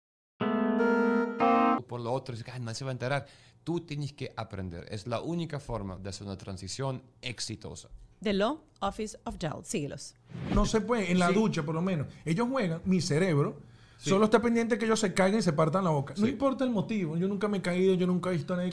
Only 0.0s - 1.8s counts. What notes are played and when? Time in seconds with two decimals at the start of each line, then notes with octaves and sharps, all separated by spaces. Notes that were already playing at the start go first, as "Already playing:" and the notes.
0.41 G#3 A3 B3
0.79 A#4
1.40 A#3 C4 D#4 C5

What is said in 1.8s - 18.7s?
o por lo otro, y nadie se va a enterar. Tú tienes que aprender. Es la única forma de hacer una transición exitosa. The Law Office of Gel. Síguelos. No se puede, en la ducha por lo menos. Ellos juegan, mi cerebro solo está pendiente que ellos se caigan y se partan la boca. No importa el motivo, yo nunca me he caído, yo nunca he visto a nadie